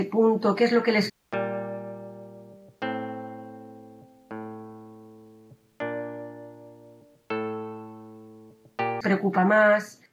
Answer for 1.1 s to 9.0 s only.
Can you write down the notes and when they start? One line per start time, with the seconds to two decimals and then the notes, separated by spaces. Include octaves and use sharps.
1.33 A#2 G3
2.82 A2 C4
4.31 A2
5.80 A#2 D4
7.30 A2 A4
8.79 A#2 G4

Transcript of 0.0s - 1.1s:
punto, qué es lo que les